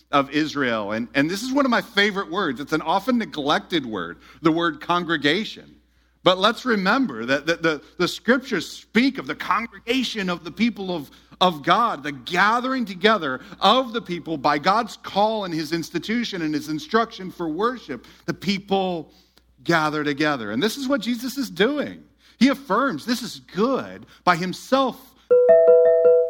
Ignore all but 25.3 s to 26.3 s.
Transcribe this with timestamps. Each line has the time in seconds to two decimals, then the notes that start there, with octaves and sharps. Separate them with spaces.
25.31 B4
25.49 E5
25.68 B4
25.85 E5
26.05 B4